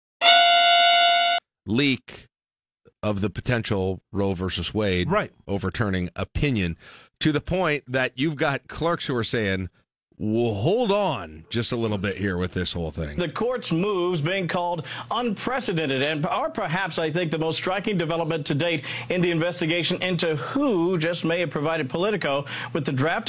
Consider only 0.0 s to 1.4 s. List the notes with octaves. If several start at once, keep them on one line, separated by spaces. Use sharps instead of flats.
F5 F#5